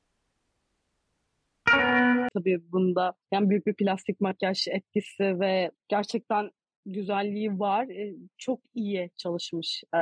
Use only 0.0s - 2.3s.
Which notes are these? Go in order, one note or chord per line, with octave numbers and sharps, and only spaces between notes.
A#4
C#4
B3